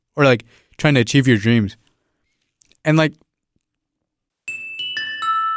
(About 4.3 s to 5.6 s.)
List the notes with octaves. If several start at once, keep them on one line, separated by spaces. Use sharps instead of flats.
E7
F#7
A6
E6